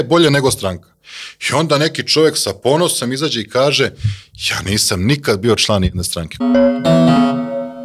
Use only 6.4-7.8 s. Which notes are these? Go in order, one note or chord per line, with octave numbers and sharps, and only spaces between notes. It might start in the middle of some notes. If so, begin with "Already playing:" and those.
Already playing: C#3 B3
C#5
E3 B3
C#3
B3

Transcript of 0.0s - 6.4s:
bolje nego stranka. I onda neki čovjek sa ponosom izađe i kaže, ja nisam nikad bio član jedne stranke.